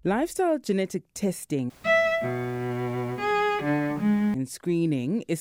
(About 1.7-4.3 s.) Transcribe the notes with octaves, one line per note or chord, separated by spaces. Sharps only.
E5
B2
G#4
D3
G#3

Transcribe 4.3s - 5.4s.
and screening is